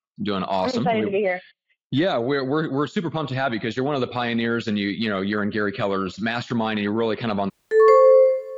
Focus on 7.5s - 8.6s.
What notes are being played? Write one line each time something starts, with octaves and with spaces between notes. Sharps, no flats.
A4
C#6
C5